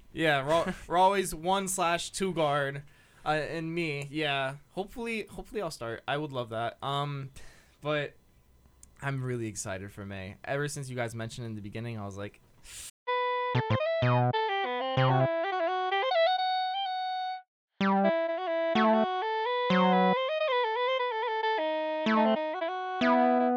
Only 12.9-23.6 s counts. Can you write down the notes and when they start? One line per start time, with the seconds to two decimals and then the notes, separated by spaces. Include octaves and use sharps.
13.08 B4
13.55 B2 A4
13.70 A2 C5
13.80 D#5
13.86 E5
14.02 B2 D#5
14.34 A4
14.49 G4
14.66 B3
14.81 C4
14.97 C3 C4
15.10 F#4
15.21 E4
15.44 G4
15.52 F#4
15.60 E4
15.68 F#4
15.91 G4
16.03 C5
16.11 F#5
16.15 E5
16.27 F#5
16.38 F#5
16.74 G5
16.86 F#5
17.81 G3
18.04 E4
18.28 E4
18.38 F#4
18.47 E4
18.75 A3 F#4
18.85 E4
18.94 F#4
19.22 A4
19.46 B4
19.70 F#3 C5
19.93 B4
20.17 C5
20.29 D#5
20.41 D#5
20.48 C5
20.52 B4
20.64 A4
20.76 B4
20.88 C5
20.99 B4
21.12 A4
21.23 B4
21.28 A4
21.43 A4
21.59 D#4
22.06 A3 E4
22.16 D#4
22.26 C4
22.36 D#4
22.54 F#4
22.61 E4
22.69 F#4
23.01 B3 E4
23.40 E4